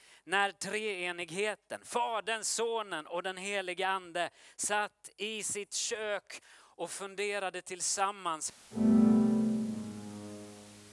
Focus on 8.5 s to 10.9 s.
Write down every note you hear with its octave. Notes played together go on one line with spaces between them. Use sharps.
F1 C2 A#2 G3 A3 B3
G#2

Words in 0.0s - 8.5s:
när treenigheten, Fadern, Sonen och den helige Ande satt i sitt kök och funderade tillsammans.